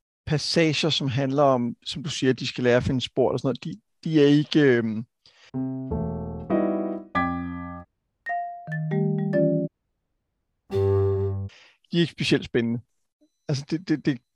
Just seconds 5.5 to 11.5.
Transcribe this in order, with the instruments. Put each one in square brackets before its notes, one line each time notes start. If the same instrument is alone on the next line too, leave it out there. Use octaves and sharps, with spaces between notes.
[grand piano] C3
E1 A3
G3 B3 D#4 E4 F#4 D#5
F2 G5 D6 G#6 B6
[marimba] F5 A#6
D#3 A6
D#3 G3 A3 G4
G3
E3 C#4 F4 D5 A6
[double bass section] G2 [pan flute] G4